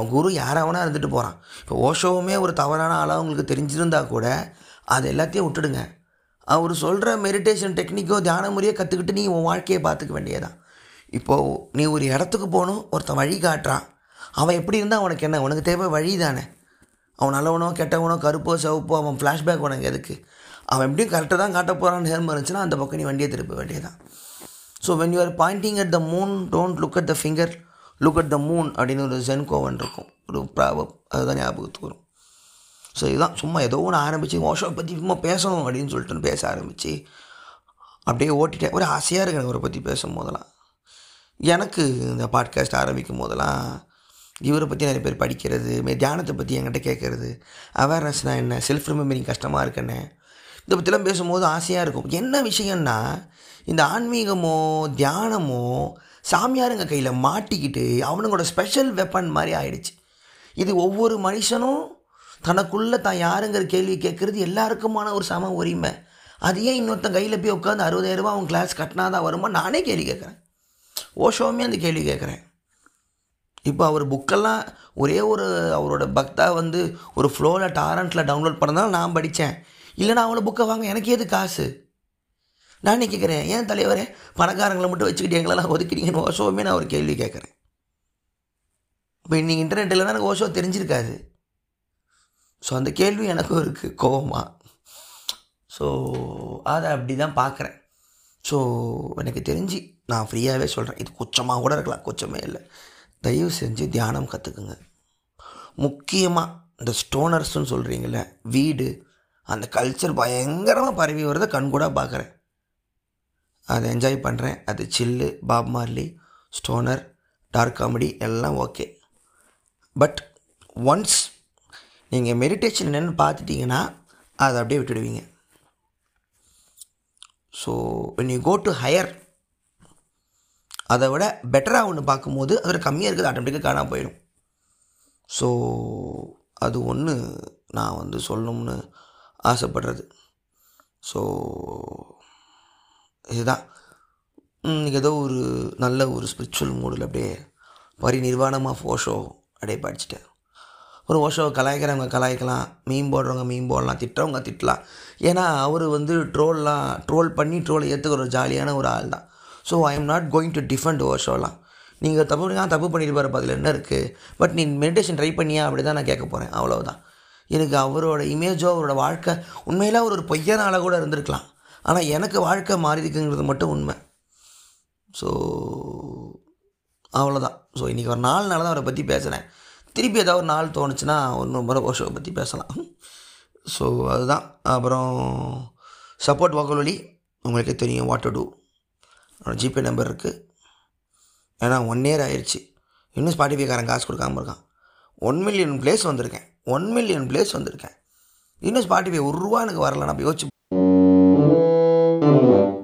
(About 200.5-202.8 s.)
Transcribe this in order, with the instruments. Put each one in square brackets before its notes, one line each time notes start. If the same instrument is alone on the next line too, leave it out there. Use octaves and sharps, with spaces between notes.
[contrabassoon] F#2
D3
E3
D3
C3
B2
G2